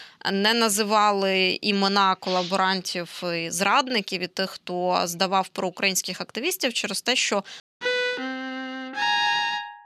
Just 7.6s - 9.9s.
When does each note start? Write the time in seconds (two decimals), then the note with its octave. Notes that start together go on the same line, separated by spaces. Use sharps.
7.82 B4
8.20 C4
8.95 G#5 A#5